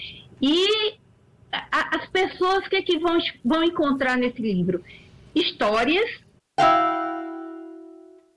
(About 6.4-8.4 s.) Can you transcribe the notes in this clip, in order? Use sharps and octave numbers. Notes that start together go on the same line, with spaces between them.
E4 F#4 F5 G5